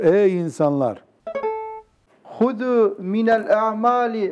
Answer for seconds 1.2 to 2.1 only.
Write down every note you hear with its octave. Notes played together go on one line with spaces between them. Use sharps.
E5
C#5
A4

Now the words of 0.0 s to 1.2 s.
ve sellem. Ey insanlar